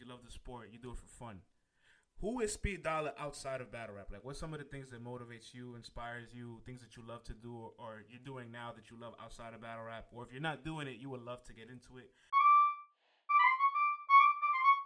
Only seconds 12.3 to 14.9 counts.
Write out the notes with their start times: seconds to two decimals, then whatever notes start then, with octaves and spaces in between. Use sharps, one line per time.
12.33 C#6
12.39 D6
13.29 D6
13.39 B5
13.44 C6
13.59 C#6
13.74 D6
14.09 C#6
14.19 D6
14.42 D6
14.53 C6
14.64 C#6